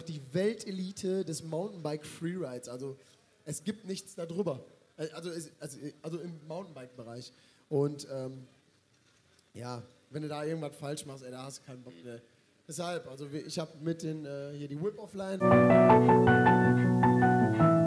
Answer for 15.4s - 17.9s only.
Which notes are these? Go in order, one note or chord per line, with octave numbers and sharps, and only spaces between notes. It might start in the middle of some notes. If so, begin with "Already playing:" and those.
Already playing: B2 F#3 D5 D6
B2 D5
F#3 E5
B2 A4 A5
F#3 A4 A5
B2 F#5 F#6
F#3 A5 A6
B2
F#3
B2 A5 A6
F#3 F#5 F#6
A2
E3 E5 E6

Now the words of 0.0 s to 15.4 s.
die Weltelite des Mountainbike Freerides. Also es gibt nichts darüber. Äh, also, es, also, also im Mountainbike-Bereich. Und ähm, ja, wenn du da irgendwas falsch machst, ey, da hast du keinen Bock mehr. Deshalb, also ich habe mit den, äh, hier die Whip-Offline